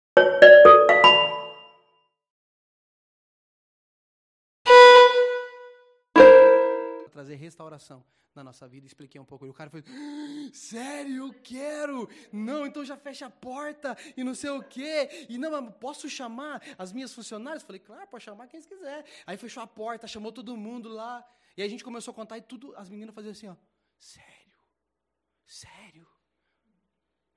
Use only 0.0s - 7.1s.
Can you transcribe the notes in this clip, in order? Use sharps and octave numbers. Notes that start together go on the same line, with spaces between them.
C#5
D5
A4
F5
B5
B4
E4 A#4 C5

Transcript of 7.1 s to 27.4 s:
trazer restauração na nossa vida. Expliquei um pouco. E o cara falou: Sério, eu quero! Não, então já fecha a porta e não sei o quê. E não, mas posso chamar as minhas funcionárias? Falei: Claro, pode chamar quem quiser. Aí fechou a porta, chamou todo mundo lá. E a gente começou a contar e tudo, as meninas faziam assim: ó, Sério? Sério?